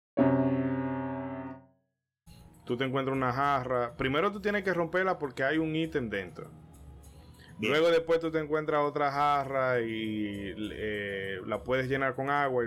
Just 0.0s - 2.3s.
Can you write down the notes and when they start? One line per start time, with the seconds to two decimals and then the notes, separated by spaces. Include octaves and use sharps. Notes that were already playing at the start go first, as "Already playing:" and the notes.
0.17 F#2 C3 C#5